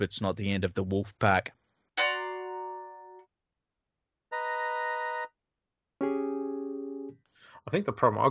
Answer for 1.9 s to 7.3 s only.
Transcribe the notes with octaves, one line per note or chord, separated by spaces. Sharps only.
F#4 D5 A#5 C6
B4 D#5 A#5
C#4 G4 G#4